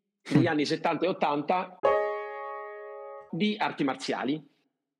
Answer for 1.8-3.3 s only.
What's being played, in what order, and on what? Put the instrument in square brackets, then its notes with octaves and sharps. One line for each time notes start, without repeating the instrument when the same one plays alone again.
[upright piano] G#4 C#5 D#5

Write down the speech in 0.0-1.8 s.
degli anni 70 e 80